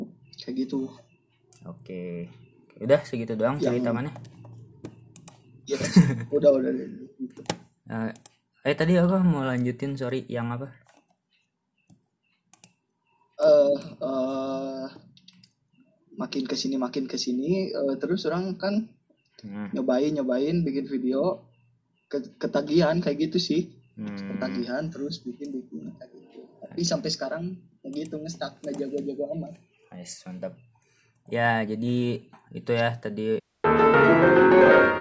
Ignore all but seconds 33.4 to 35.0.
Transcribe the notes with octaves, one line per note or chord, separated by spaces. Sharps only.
D#2 A4
D#2 A4
C#3 A#4
E3 E5
F#3 C5
F#3
F#3 C#5
D#3 C5
A#4